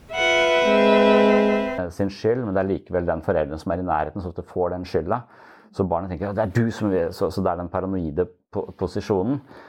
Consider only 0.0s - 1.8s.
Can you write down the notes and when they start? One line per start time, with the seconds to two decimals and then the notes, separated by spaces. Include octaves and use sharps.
0.15 F4 B4 E5 F#5
0.65 G#3 C4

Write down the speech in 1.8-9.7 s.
sin, skyld, men det er likevel den forelderen som er i nærheten, som får den skylda. Så barnet tenker at det er du som så, så det er den paranoide posisjonen.